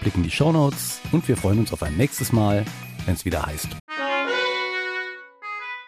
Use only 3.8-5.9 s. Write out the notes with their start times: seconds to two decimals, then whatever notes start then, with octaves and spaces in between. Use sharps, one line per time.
3.89 D#4
3.98 C#4
4.08 F4
4.27 F#4 B4
5.42 G#4
5.60 B4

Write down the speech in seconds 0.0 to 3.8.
Blick in die Shownotes und wir freuen uns auf ein nächstes Mal wenn es wieder heißt